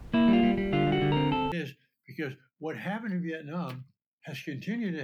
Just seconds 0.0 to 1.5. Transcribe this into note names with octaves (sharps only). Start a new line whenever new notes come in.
A#3 E4
G3
F4
G3
G3
D3 F4
G3
F#4
D3
C4 A#4
A4